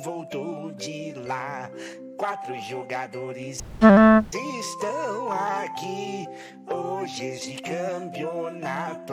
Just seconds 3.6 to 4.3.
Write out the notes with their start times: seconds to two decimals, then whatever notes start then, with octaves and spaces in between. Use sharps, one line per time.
3.82 A3
3.89 G3
3.97 A3